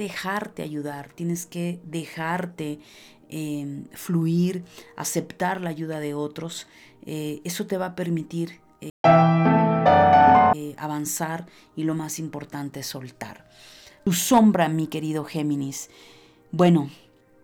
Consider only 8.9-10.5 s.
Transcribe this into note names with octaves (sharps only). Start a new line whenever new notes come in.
E3 E5 G5
A3
F#2 D5 F#5
F#5 A5
A3
C6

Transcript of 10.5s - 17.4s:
avanzar y lo más importante, soltar. Tu sombra, mi querido Géminis. Bueno,